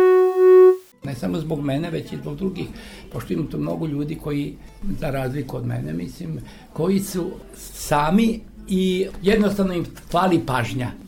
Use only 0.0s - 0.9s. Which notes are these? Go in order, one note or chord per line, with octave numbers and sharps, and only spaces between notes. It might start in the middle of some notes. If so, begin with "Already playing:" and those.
Already playing: F#4